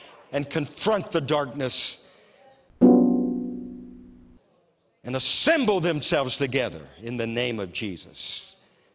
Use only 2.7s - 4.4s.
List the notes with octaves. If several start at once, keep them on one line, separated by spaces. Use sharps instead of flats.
F#3 G3 B3 C#4 D4 F4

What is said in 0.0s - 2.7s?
and confront the darkness